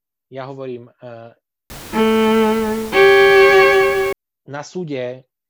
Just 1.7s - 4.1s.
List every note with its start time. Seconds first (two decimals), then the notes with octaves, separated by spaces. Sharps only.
1.93 A3
2.94 G4 C#5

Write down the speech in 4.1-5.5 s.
na súde